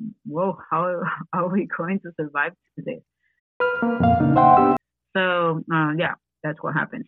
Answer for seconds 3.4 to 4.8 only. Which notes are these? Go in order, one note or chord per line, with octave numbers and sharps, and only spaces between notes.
B4 F6
A#3
F2 A#2 F5
C#3 A#3 D4 D#4
C5 E5 F#5 G5 C6
B3 D4 G4 E6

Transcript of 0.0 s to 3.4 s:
whoa, how are we going to survive today?